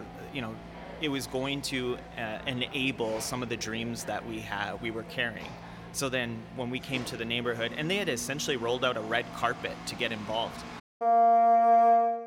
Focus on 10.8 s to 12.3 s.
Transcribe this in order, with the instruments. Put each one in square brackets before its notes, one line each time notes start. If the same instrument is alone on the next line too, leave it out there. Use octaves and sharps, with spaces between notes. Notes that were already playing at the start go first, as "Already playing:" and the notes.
[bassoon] A#3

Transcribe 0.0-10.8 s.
You know, it was going to uh, enable some of the dreams that we had we were carrying. So then when we came to the neighborhood, and they had essentially rolled out a red carpet to get involved.